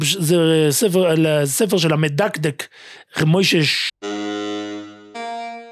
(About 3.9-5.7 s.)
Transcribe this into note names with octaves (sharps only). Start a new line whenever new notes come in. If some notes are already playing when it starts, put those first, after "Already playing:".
G#2
A#3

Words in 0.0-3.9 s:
זה ספר, ספר של המדקדק, מוישה